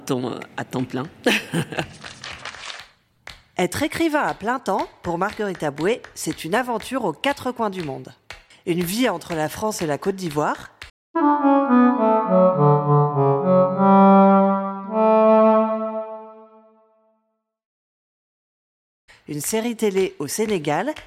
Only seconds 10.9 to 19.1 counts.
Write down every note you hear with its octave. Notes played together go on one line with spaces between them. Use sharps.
E4
D4
C#4
B3
A3
F#3
D3
D3
C#3
F#3
G3
A3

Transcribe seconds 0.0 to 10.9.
temps, à temps plein. Être écrivain à plein temps, pour Marguerite Aboué, c'est une aventure aux quatre coins du monde. Une vie entre la France et la Côte d'Ivoire,